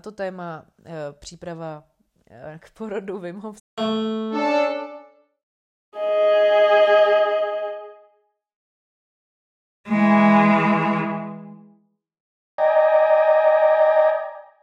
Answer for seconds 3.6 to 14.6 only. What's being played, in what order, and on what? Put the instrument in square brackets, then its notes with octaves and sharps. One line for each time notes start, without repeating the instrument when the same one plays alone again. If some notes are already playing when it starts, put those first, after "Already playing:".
[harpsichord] A3
[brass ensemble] C#4 D4 A4
[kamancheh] G#4 D#5
[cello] E3 G#3
[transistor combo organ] D5 D#5 G5 G#5 A#5